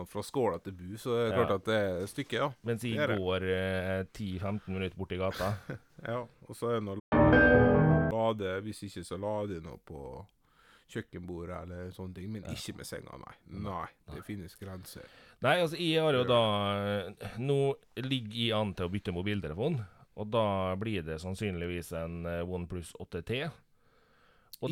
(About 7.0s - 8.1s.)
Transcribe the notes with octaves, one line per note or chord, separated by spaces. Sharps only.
A#1 D#2 D#4 D5
B3 G6
E1
D#3
E5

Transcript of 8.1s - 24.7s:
lade, hvis ikke så lade noe på kjøkkenbordet eller sånne ting, men ikke med senga, nei. Nei, det finnes grenser. Nei, altså, jeg har jo da eh, Nå ligger jeg an til å bytte mobiltelefon, og da blir det sannsynligvis en eh, OnePlus 8T. Og